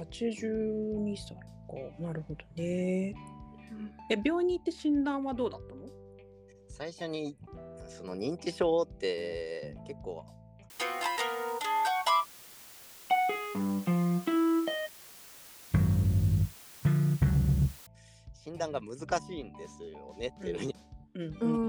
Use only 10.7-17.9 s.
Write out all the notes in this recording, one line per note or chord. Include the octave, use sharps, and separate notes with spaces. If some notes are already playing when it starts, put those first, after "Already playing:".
B3 C4 F4 F#4
F4 C5 A5 B5
A#3 B3 A#4
D4 G#4
F#5 C#6 G6
E5 B5 C6 D6
F#5
G#4
G2
F3
E4
D#5
G#1 F#2 D#3 F#3
D3 F3
F1 C#2 D3 F#3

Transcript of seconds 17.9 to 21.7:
診断が難しいんですよねっていうふう